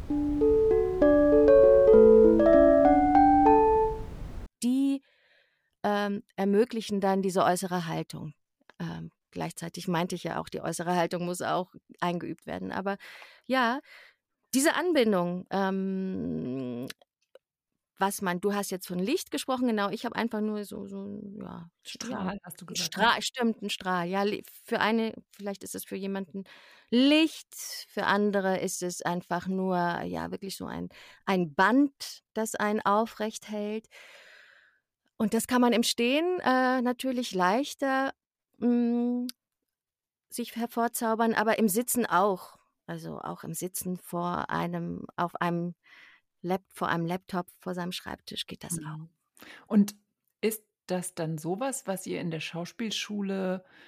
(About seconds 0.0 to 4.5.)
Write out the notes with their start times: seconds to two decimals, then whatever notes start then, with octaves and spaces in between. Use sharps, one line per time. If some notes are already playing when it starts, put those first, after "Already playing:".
0.10 D4
0.41 A4
0.71 F#4
1.01 D4 D5
1.32 A4
1.48 C#5
1.63 F#4
1.87 A4
1.93 A3 B4
2.24 E4
2.40 D5
2.46 E5
2.53 C#4 D5
2.85 D4 F#5
3.15 D4 G5
3.45 A4 A5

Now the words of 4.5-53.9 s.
die ähm, ermöglichen dann diese äußere Haltung. Ähm, gleichzeitig meinte ich ja auch, die äußere Haltung muss auch eingeübt werden. Aber ja, diese Anbindung ähm, was man, du hast jetzt von Licht gesprochen, genau, ich habe einfach nur so, so, ja. Strahl, ja, hast du gesagt. Strahl, stimmt, ein Strahl. Ja, für eine, vielleicht ist es für jemanden Licht, für andere ist es einfach nur, ja, wirklich so ein, ein Band, das einen aufrecht hält. Und das kann man im Stehen äh, natürlich leichter mh, mm, sich hervorzaubern, aber im Sitzen auch. Also auch im Sitzen vor einem, auf einem vor einem Laptop, vor seinem Schreibtisch geht das auch. Mhm. Und ist das dann sowas, was ihr in der Schauspielschule